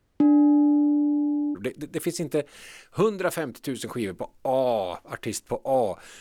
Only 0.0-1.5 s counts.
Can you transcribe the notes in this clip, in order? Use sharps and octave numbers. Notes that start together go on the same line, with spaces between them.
D4